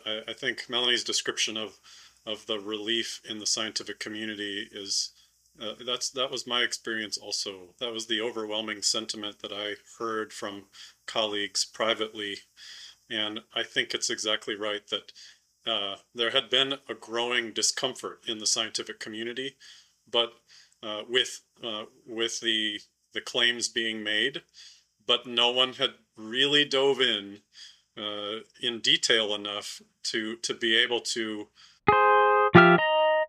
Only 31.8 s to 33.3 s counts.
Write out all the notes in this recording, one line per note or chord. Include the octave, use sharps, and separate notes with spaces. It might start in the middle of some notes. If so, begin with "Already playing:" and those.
G#4 C5
F3 F4 G4 E5 F6
D#5 A#5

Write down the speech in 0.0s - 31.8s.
I, I think Melanie's description of of the relief in the scientific community is uh, that's that was my experience also. That was the overwhelming sentiment that I heard from colleagues privately, and I think it's exactly right that uh, there had been a growing discomfort in the scientific community, but uh, with uh, with the the claims being made, but no one had really dove in uh, in detail enough to to be able to